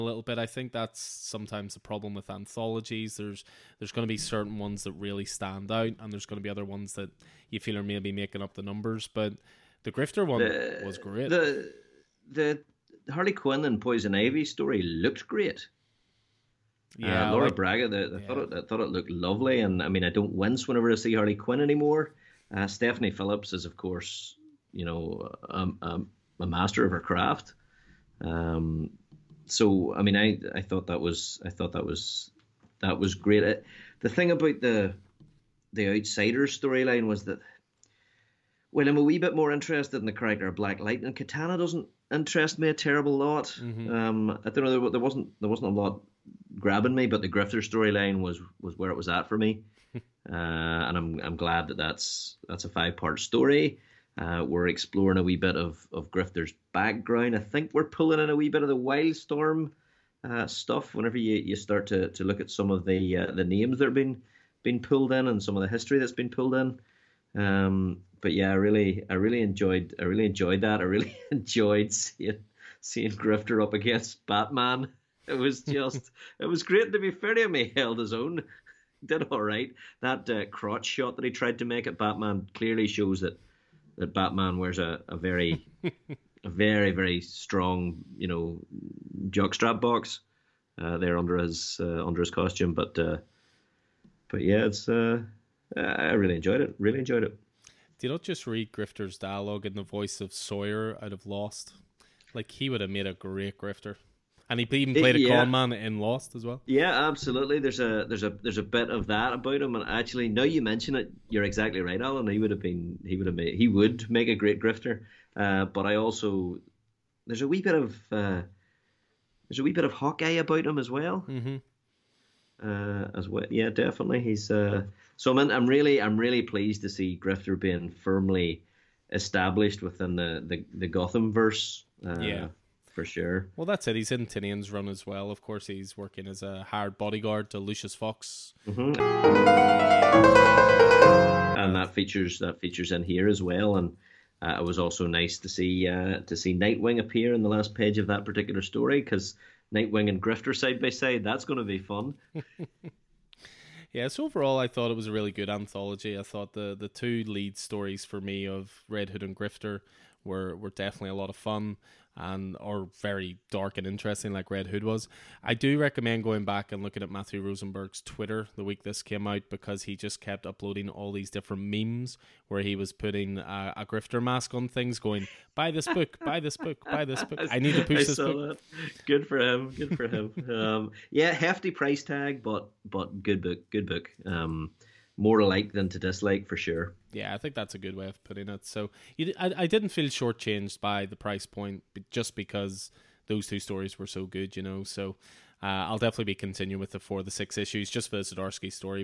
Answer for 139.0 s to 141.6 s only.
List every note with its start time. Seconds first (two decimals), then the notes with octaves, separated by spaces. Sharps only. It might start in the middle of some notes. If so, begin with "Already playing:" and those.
Already playing: A#2 F#3 G4 G#4
139.24 G2 D#3 G#3 B3 A#4
139.35 B4
139.46 F5
139.57 F#5
139.68 F5
139.79 E5
139.91 F5
140.02 D5
140.12 B1 A2 E3 C#5
140.24 C5
140.35 B4
140.46 B4
140.58 C5
140.69 B4
140.79 A#4
140.91 B4
141.02 F#2 C#3 E3 C5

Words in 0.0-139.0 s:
a little bit. I think that's sometimes the problem with anthologies. There's there's going to be certain ones that really stand out, and there's going to be other ones that you feel are maybe making up the numbers. But the Grifter one The- was great. the the Harley Quinn and Poison Ivy story looked great. yeah, uh, Laura like- Braga, the, I yeah. thought it, I thought it looked lovely, and I mean, I don't wince whenever I see Harley Quinn anymore. Uh, Stephanie Phillips is, of course, you know, um, um, a master of her craft. Um, so, I mean, I, I thought that was, I thought that was, that was great. Uh, The thing about the, the Outsiders storyline was that, well, I'm a wee bit more interested in the character of Black Lightning. Katana doesn't interest me a terrible lot. Mhm. Um, I don't know. There, there wasn't there wasn't a lot grabbing me, but the Grifter storyline was was where it was at for me, uh, and I'm I'm glad that that's that's a five part story. Uh, we're exploring a wee bit of of Grifter's background. I think we're pulling in a wee bit of the Wildstorm uh, stuff. Whenever you, you start to, to look at some of the uh, the names that have been been pulled in and some of the history that's been pulled in. Um, but yeah, I really I really enjoyed I really enjoyed that. I really enjoyed seeing seeing Grifter up against Batman. It was just it was great to be fair to him. He held his own, did all right. That uh, crotch shot that he tried to make at Batman clearly shows that that Batman wears a, a very a very very strong you know jockstrap box uh, there under his uh, under his costume. But uh, but yeah, it's uh, I really enjoyed it. Really enjoyed it. Do you not just read Grifter's dialogue in the voice of Sawyer out of Lost? Like he would have made a great Grifter, and he even played a yeah. con man in Lost as well. Yeah, absolutely. There's a there's a there's a bit of that about him, and actually, now you mention it, you're exactly right, Alan. He would have been he would have made he would make a great grifter. Uh, but I also there's a wee bit of uh, there's a wee bit of Hawkeye about him as well. hmm Uh, as well, yeah, definitely. He's uh, so I'm in, I'm really I'm really pleased to see Grifter being firmly established within the the, the Gotham verse. Uh, Yeah. For sure. Well, that's it. He's in Tynion's run as well. Of course, he's working as a hired bodyguard to Lucius Fox, mm-hmm.